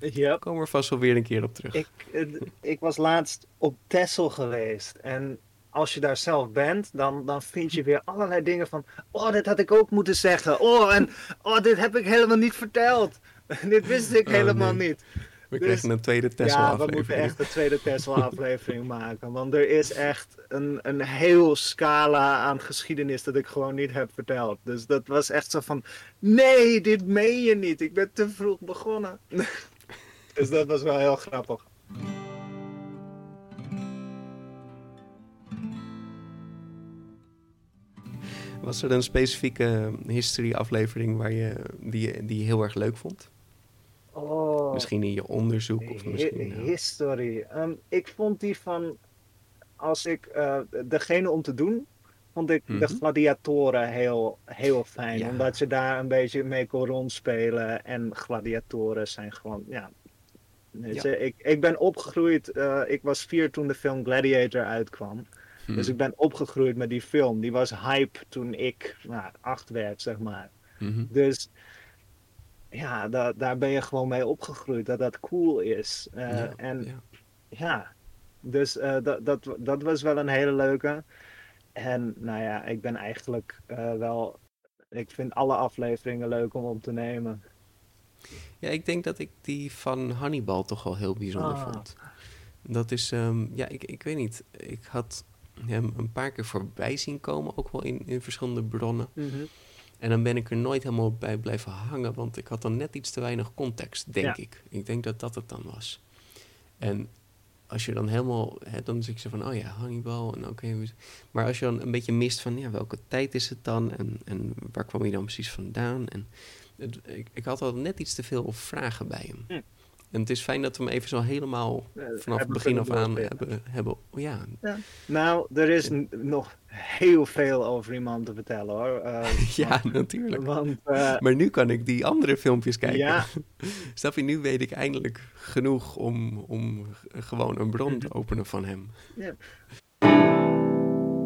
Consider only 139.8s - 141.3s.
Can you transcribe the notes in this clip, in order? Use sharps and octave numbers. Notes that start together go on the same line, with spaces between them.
G2 C3 E3 A3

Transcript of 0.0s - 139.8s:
Ja. Daar komen we vast wel weer een keer op terug. Ik, eh, ik was laatst op Texel geweest. En als je daar zelf bent, dan, dan vind je weer allerlei dingen van... Oh, dit had ik ook moeten zeggen. Oh, en oh, dit heb ik helemaal niet verteld. dit wist ik Oh, helemaal nee. niet. we dus- krijgen een tweede Ja, we Tesla-aflevering. moeten echt de tweede Tesla-aflevering maken. Want er is echt een, een heel scala aan geschiedenis dat ik gewoon niet heb verteld. Dus dat was echt zo van: nee, dit meen je niet. Ik ben te vroeg begonnen. dus dat was wel heel grappig. Was er een specifieke history-aflevering waar je, die, die je heel erg leuk vond? Oh, Misschien in je onderzoek of hi- misschien... history. Ehm, ik vond die van, als ik, eh, degene om te doen, vond ik de Mhm. gladiatoren heel, heel fijn. Ja. Omdat je daar een beetje mee kon rondspelen. En gladiatoren zijn gewoon, ja. ik, ik ben opgegroeid, eh, ik was vier toen de film Gladiator uitkwam. hm. Dus ik ben opgegroeid met die film. Die was hype toen ik nou, acht werd, zeg maar. Mhm. Dus ja, da- daar ben je gewoon mee opgegroeid. Dat dat cool is. Eh, Ja, en ja. ja, dus eh, dat, dat, dat was wel een hele leuke. En nou ja, ik ben eigenlijk eh, wel. Ik vind alle afleveringen leuk om op te nemen. Ja, ik denk dat ik die van Hannibal toch wel heel bijzonder Ah. vond. Dat is, ehm, ja, ik, ik weet niet. Ik had hem een paar keer voorbij zien komen, ook wel in, in verschillende bronnen. En dan ben ik er nooit helemaal bij blijven hangen, want ik had dan net iets te weinig context, denk Ja. ik. Ik denk dat dat het dan was. En als je dan helemaal, hè, dan zeg ik zo van, oh ja, Hannibal, en oké. maar als je dan een beetje mist van, ja, welke tijd is het dan? En, en waar kwam hij dan precies vandaan? En het- ik, ik had al net iets te veel vragen bij hem. Hm. En het is fijn dat we hem even zo helemaal vanaf het begin af aan hebben, hebben oh ja, Nou, er is nog heel veel over iemand te vertellen hoor. Eh, ja, natuurlijk. Want eh, Maar nu kan ik die andere filmpjes kijken. ja, Snap je, nu weet ik eindelijk genoeg om, om gewoon een bron te openen van hem. Ja,